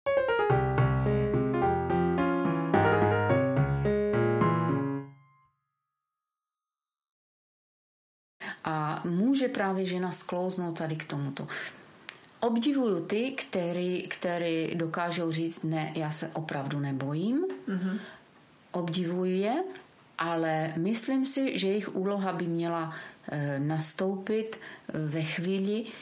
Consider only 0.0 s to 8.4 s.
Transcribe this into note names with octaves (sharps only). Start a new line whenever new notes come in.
C#5
C5
A#4
G#4
C2 G4
C2
G#3
C3
F4
F2 G4
F3 G4
C#4 F4
E3
G#2 G4
A#4
G#4
G#2
A#4
C3 C#5
C#2
G#3
A#2
E3 C6
C#3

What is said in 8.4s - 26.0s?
A může právě žena sklouznout tady k tomuto. Obdivuju ty, který, který dokážou říct, ne, já se opravdu nebojím. Mm-hmm. Obdivuju je, ale myslím si, že jejich úloha by měla e, nastoupit e, ve chvíli,